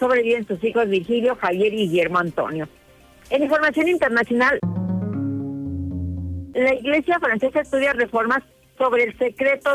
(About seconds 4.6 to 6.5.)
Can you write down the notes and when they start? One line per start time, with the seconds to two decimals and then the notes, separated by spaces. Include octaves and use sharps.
4.63 G#2 F3
4.76 F#3
4.88 G#2 F#3
5.02 G#3
5.14 C#3 C#4
5.40 C#3
5.65 F2
5.91 F2
6.17 F2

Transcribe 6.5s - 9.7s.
la Iglesia francesa estudia reformas sobre el secreto